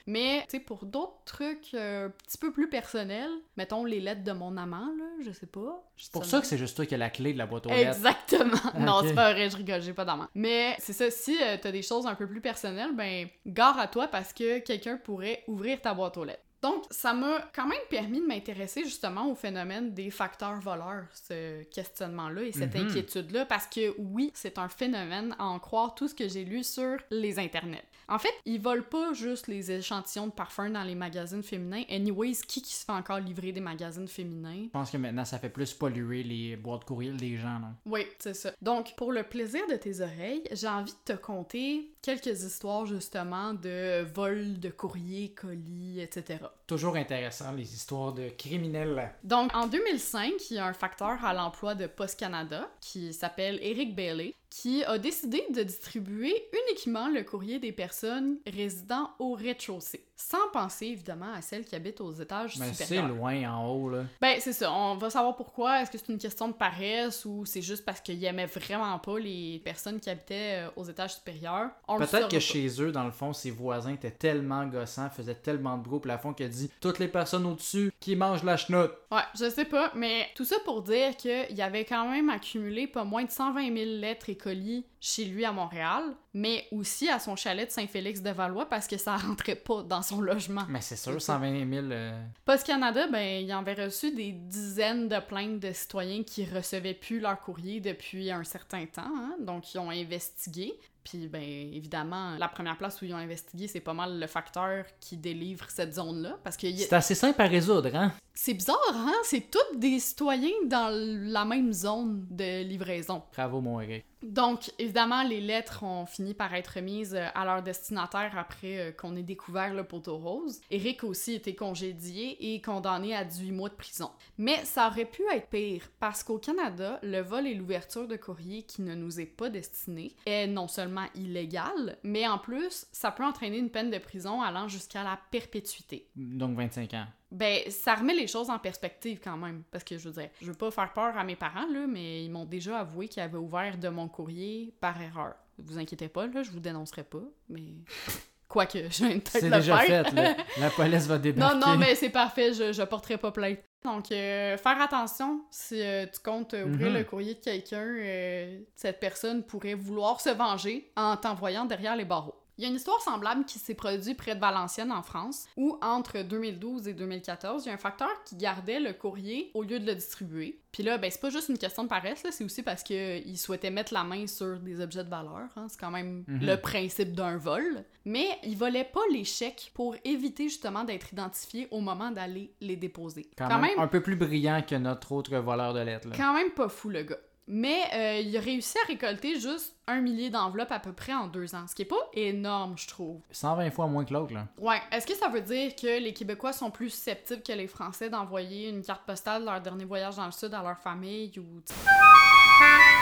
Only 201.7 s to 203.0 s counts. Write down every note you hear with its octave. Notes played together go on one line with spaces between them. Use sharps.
G5
D#6
C#6
C#6
D4
B5